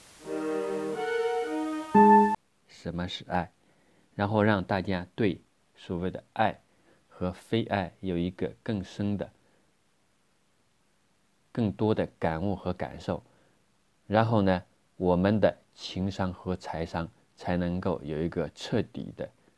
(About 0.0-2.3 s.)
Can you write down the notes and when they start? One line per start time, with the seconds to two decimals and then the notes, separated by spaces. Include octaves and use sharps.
0.24 D#3 G3
0.95 A4 A#4 F#5
1.47 D#4
1.94 G#3 A5